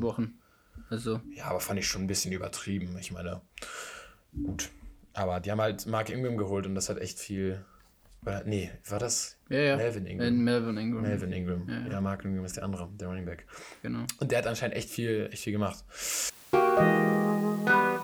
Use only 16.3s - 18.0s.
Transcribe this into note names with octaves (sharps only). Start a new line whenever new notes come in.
A#3 F#4 G4
E3 G#3 D#5
G3 B3